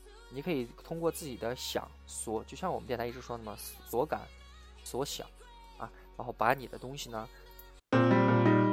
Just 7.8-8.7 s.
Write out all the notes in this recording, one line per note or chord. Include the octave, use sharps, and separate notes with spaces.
A#2 C4
G3
A#2
G3 D#4